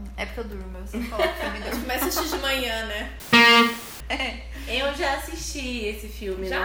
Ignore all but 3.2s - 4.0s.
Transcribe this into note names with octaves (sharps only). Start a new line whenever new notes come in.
A#3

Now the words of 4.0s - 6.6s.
É. Eu já assisti esse filme, já?